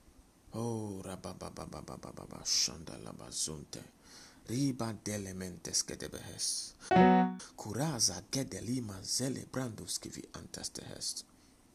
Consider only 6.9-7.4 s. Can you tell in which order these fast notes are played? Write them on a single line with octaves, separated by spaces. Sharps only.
F#4 F#3 B3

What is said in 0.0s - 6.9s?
Oh, rabababababababa, shandalabazunte. Riba delementes gedebehes.